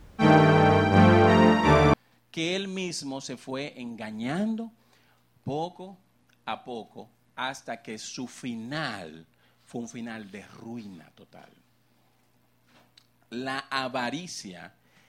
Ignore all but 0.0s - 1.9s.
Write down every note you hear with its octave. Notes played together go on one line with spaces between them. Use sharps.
G2 D#3 A3 G5
G2 F3 A3 G5
A#5
D#2 D3 A3 D6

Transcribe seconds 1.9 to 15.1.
que él mismo se fue engañando poco a poco hasta que su final fue un final de ruina total. La avaricia